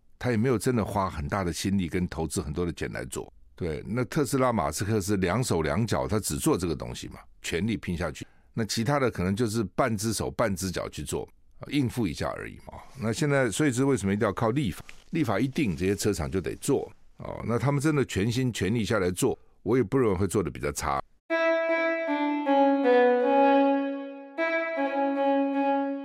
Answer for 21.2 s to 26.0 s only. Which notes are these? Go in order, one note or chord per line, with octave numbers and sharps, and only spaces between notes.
E4
E4
D4
C#4
B3
C#4
E4
C#4
C#4
C#4